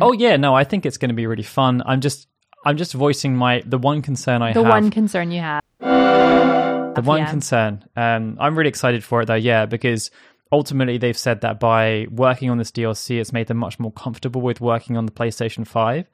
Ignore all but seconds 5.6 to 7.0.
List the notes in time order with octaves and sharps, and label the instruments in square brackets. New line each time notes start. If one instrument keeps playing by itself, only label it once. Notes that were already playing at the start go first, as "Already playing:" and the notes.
[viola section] E3 G3 C4 D5 F5 F#5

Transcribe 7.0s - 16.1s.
the one yeah. concern. Um, I'm really excited for it though, yeah, because ultimately they've said that by working on this DLC, it's made them much more comfortable with working on the PlayStation Five.